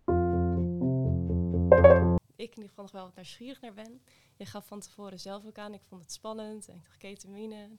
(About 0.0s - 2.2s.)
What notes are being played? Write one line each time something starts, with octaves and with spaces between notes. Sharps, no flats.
F2 F4
F2
F3
C3
F2
F2
F2
C5
F2
C#5
C5
F3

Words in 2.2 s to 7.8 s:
ik in ieder geval nog wel wat nieuwsgierig naar ben. Je gaf van tevoren zelf ook aan, ik vond het spannend en ik dacht ketamine,